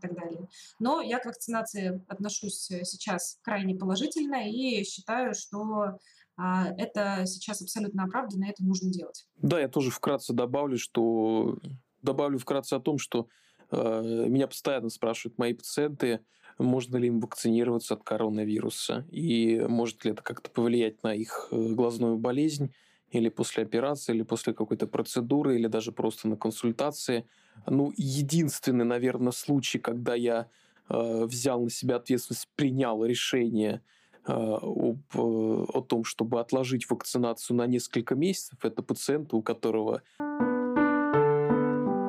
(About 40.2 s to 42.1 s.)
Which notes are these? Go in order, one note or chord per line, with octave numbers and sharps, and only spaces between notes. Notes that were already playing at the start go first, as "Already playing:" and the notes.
Already playing: D4
B3
D4
D3 A4
B3
G3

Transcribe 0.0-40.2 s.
так далее. Но я к вакцинации отношусь э, сейчас крайне положительно и считаю, что а, это сейчас абсолютно оправданно, это нужно делать. Да, я тоже вкратце добавлю, что добавлю вкратце о том, что э, меня постоянно спрашивают мои пациенты, можно ли им вакцинироваться от коронавируса и может ли это как-то повлиять на их э, глазную болезнь или после операции, или после какой-то процедуры, или даже просто на консультации. Ну, единственный, наверное, случай, когда я э, взял на себя ответственность, принял решение э, об, э, о том, чтобы отложить вакцинацию на несколько месяцев, это пациент, у которого